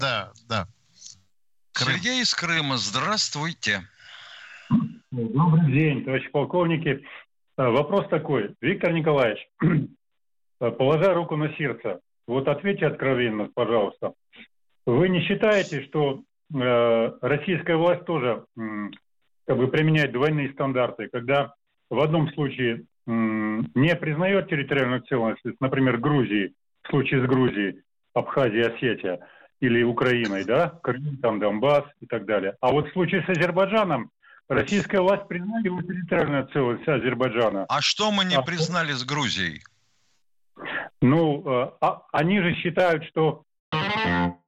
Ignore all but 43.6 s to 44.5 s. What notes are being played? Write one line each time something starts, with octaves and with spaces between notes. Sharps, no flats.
D#3
G3
G#3
A3
F2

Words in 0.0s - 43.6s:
Да, да. Крым. Сергей из Крыма, здравствуйте. Добрый день, товарищи полковники. Э, вопрос такой. Виктор Николаевич, положа руку на сердце, вот ответьте откровенно, пожалуйста. Вы не считаете, что э, российская власть тоже э, как бы применяет двойные стандарты, когда в одном случае э, не признает территориальную целостность, например, Грузии, в случае с Грузией, Абхазия, Осетия, или Украиной, да, Крым, там, Донбасс и так далее. А вот в случае с Азербайджаном российская власть признает территориальную целостность Азербайджана. А что мы не а признали с Грузией? Ну, э, а, они же считают, что